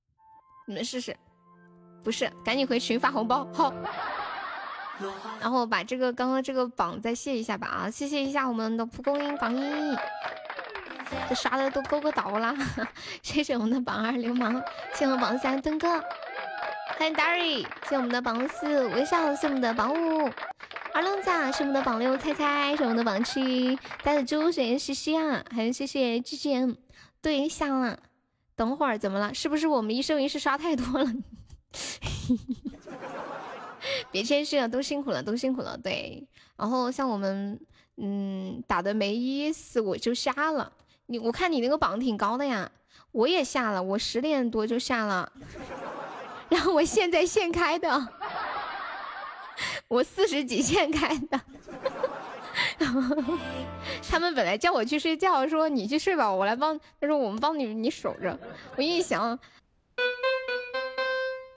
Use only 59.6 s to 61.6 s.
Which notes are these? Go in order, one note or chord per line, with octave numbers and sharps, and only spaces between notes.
B4
C5
B4
C5
C5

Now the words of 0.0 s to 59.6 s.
你们试试。不是，赶紧回群发红包，好。然后把这个刚刚这个榜再谢一下吧啊，谢谢一下我们的蒲公英榜一，这刷的都够个倒啦。谢谢我们的榜二流氓，谢谢我们榜三墩哥，欢迎 Darry，谢谢我们的榜四微笑，谢谢我们的榜五 二愣子，是我们的榜六猜猜，是我们的榜七带着猪，谢谢西西啊，还有谢谢 G G M，对下了。等会儿怎么了？是不是我们一生一世刷太多了？别谦虚了，都辛苦了，都辛苦了。对，然后像我们，嗯，打的没意思，我就下了。你，我看你那个榜挺高的呀，我也下了，我十点多就下了，然后我现在现开的，我四十几现开的。他们本来叫我去睡觉，说你去睡吧，我来帮。他说我们帮你，你守着。我一想。